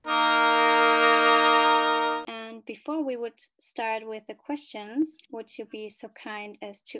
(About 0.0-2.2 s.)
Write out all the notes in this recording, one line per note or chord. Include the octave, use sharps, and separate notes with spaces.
A#3 D#4 A#4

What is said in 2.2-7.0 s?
And before we would start with the questions, would you be so kind as to